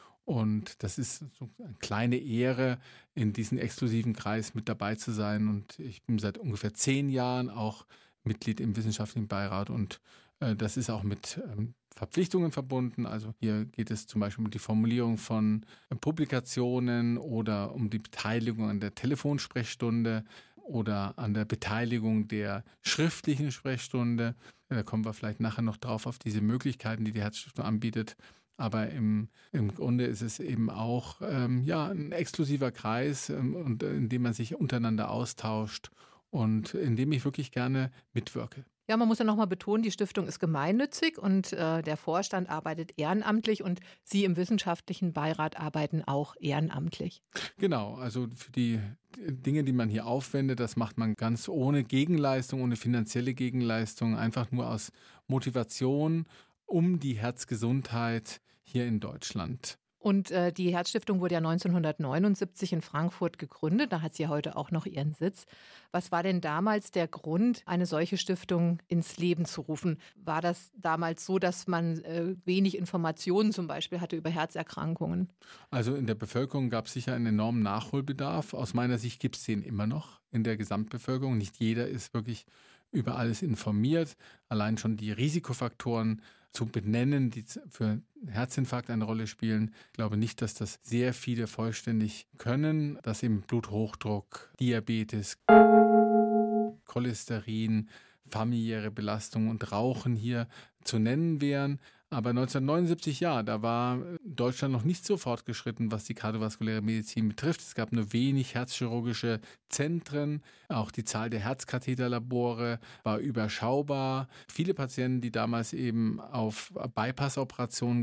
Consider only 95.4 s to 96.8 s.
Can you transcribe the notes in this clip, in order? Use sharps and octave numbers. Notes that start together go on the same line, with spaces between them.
A3 G#4 F5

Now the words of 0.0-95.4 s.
Und das ist so eine kleine Ehre, in diesem exklusiven Kreis mit dabei zu sein. Und ich bin seit ungefähr zehn Jahren auch Mitglied im wissenschaftlichen Beirat und äh, das ist auch mit ähm, Verpflichtungen verbunden. Also hier geht es zum Beispiel um die Formulierung von äh, Publikationen oder um die Beteiligung an der Telefonsprechstunde oder an der Beteiligung der schriftlichen Sprechstunde. Da kommen wir vielleicht nachher noch drauf auf diese Möglichkeiten, die die Herzstiftung anbietet. Aber im, im Grunde ist es eben auch ähm, ja, ein exklusiver Kreis, ähm, und, äh, in dem man sich untereinander austauscht und in dem ich wirklich gerne mitwirke. Ja, man muss ja nochmal betonen, die Stiftung ist gemeinnützig und äh, der Vorstand arbeitet ehrenamtlich und Sie im wissenschaftlichen Beirat arbeiten auch ehrenamtlich. Genau, also für die Dinge, die man hier aufwendet, das macht man ganz ohne Gegenleistung, ohne finanzielle Gegenleistung, einfach nur aus Motivation um die Herzgesundheit hier in Deutschland. Und äh, die Herzstiftung wurde ja 1979 in Frankfurt gegründet. Da hat sie ja heute auch noch ihren Sitz. Was war denn damals der Grund, eine solche Stiftung ins Leben zu rufen? War das damals so, dass man äh, wenig Informationen zum Beispiel hatte über Herzerkrankungen? Also in der Bevölkerung gab es sicher einen enormen Nachholbedarf. Aus meiner Sicht gibt es den immer noch in der Gesamtbevölkerung. Nicht jeder ist wirklich über alles informiert. Allein schon die Risikofaktoren zu benennen, die für Herzinfarkt eine Rolle spielen. Ich glaube nicht, dass das sehr viele vollständig können, dass eben Bluthochdruck, Diabetes,